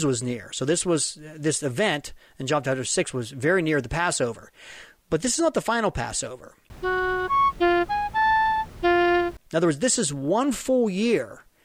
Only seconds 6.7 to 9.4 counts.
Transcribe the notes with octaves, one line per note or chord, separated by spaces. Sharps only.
F#4
C#6
F4
G#5
A5
F4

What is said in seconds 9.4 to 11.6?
In other words, this is one full year,